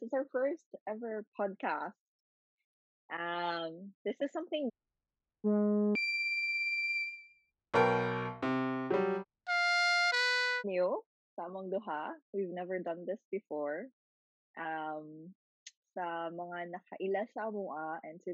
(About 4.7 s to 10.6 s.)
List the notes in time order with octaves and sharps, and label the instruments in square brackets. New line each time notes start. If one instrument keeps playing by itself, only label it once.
[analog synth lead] G#3
D7
[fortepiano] B1 B2 A#4 G5
C3
F#3 G3
[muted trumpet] F5
B4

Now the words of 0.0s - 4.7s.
is our first ever podcast. Um, this is something